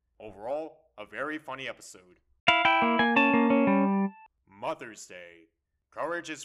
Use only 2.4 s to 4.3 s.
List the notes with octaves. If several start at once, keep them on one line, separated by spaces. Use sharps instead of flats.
E4 F5
E4 G5
A#3
A#3 G#5
C#4 A5
A#3
C#4
G3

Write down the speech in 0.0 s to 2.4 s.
Overall, a very funny episode.